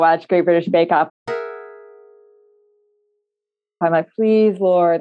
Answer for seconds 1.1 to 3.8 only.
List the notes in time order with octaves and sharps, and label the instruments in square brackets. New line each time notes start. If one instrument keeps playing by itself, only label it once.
[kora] G#4 A#4 E5 F#5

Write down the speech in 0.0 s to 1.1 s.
watch Great British Bake Off,